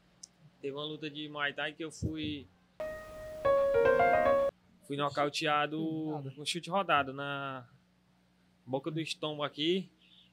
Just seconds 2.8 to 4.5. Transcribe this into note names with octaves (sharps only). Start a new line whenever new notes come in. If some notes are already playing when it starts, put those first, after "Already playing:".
Already playing: D#5
C#5
A#4
C5
F5
D#5
C#5